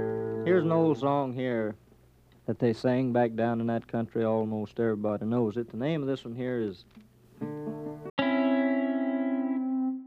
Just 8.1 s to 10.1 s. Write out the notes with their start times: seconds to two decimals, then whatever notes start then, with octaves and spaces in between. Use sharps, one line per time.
8.19 C4 C#4 E4